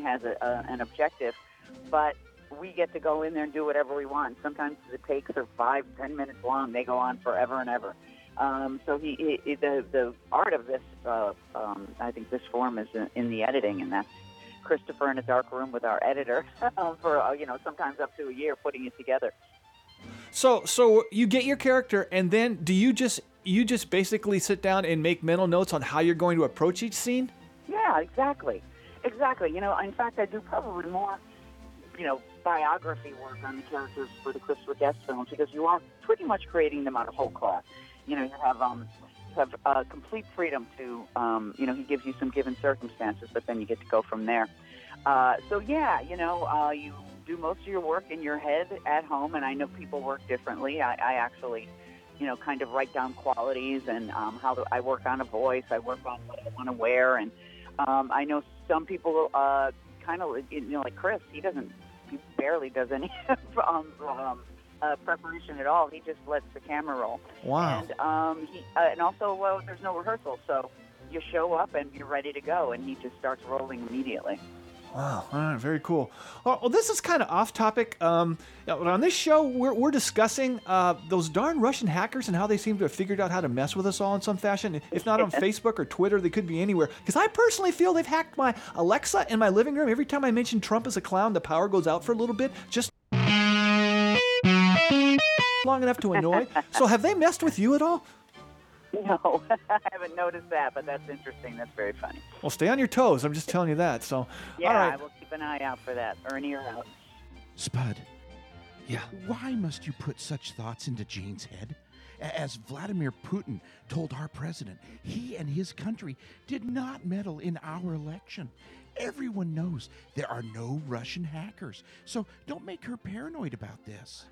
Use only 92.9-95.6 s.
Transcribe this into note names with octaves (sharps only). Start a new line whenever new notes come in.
B1
G#3
B4
F#3
E4
C#4
D#5
B4